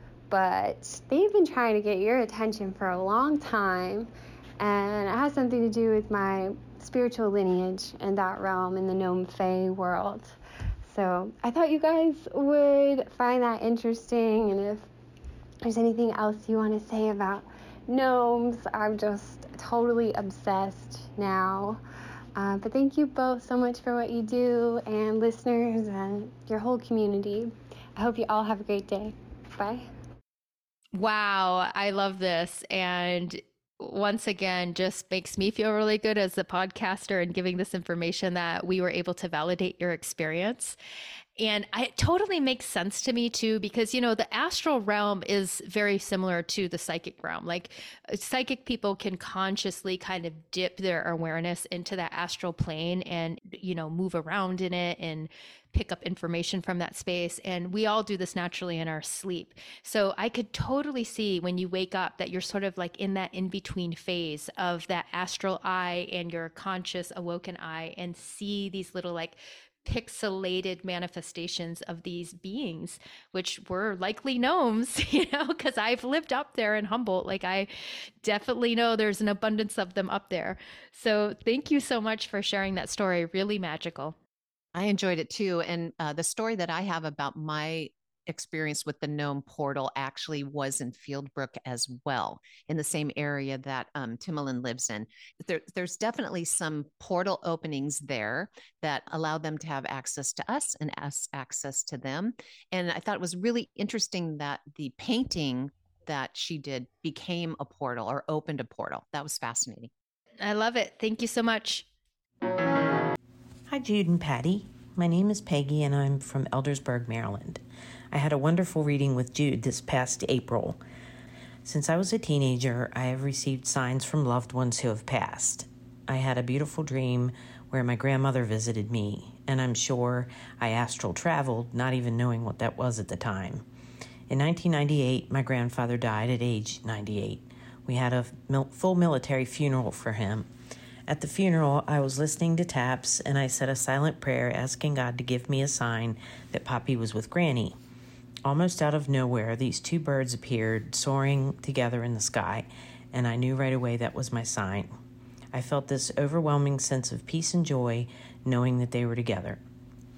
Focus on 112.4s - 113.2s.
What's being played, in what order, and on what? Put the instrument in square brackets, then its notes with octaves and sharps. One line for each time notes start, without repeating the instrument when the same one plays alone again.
[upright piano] A#2 [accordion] F#3
[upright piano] E3
[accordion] C#4
[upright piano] D#3
[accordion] C#3
[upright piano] B2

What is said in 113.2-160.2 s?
Hi, Jude and Patty. My name is Peggy, and I'm from Eldersburg, Maryland. I had a wonderful reading with Jude this past April. Since I was a teenager, I have received signs from loved ones who have passed. I had a beautiful dream where my grandmother visited me, and I'm sure I astral traveled, not even knowing what that was at the time. In 1998, my grandfather died at age 98. We had a full military funeral for him. At the funeral, I was listening to taps and I said a silent prayer asking God to give me a sign that Poppy was with Granny. Almost out of nowhere, these two birds appeared, soaring together in the sky, and I knew right away that was my sign. I felt this overwhelming sense of peace and joy knowing that they were together.